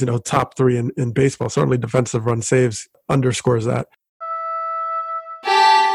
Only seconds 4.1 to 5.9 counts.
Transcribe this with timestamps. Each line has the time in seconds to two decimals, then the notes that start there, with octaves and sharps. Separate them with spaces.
4.22 E5
5.45 G4 G#5 A5 B6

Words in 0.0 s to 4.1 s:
you know, top three in, in baseball. Certainly defensive run saves underscores that.